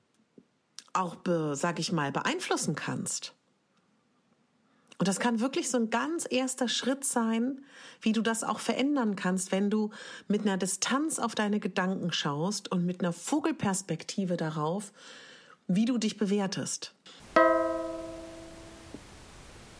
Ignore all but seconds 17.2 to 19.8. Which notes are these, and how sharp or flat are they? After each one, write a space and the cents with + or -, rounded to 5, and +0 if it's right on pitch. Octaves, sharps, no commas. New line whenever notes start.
E4 +0 C5 +0 D#5 +45